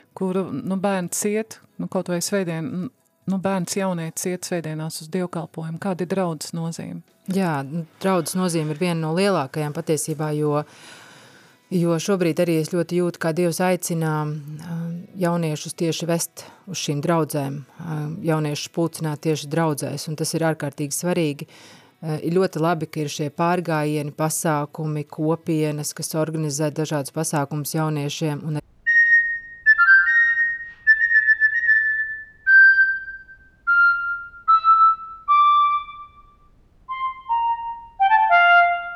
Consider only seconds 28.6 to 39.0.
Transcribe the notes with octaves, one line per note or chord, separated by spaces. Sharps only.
A#6
A6
F6
G6
A#6
A6
A#6
A6
A6
A6
A#6
A6
G6
F6
E6
D6
C6
A#5
G5
A5
F5